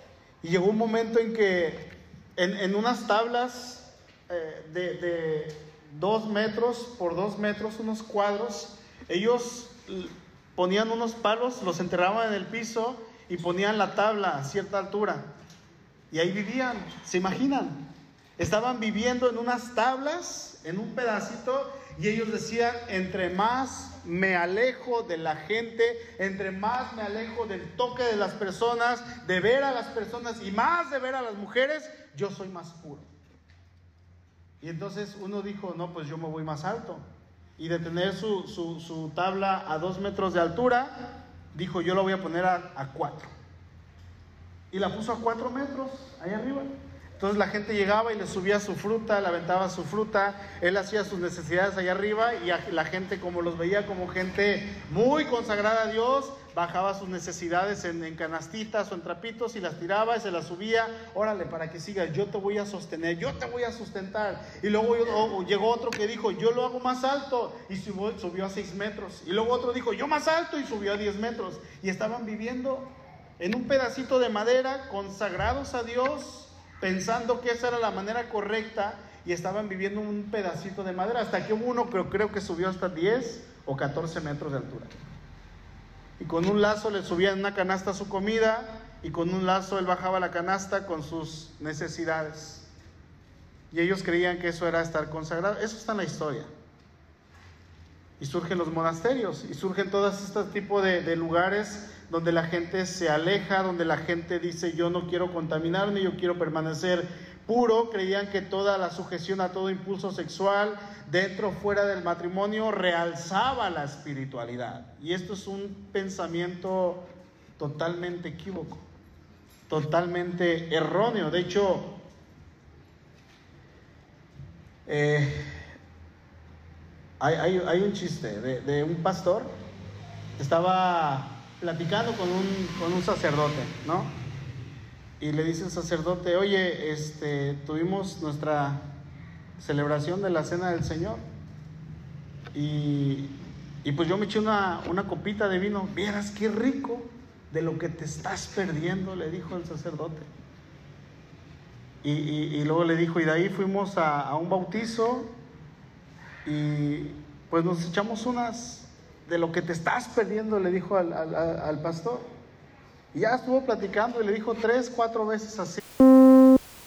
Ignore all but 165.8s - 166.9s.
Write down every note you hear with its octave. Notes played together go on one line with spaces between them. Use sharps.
C4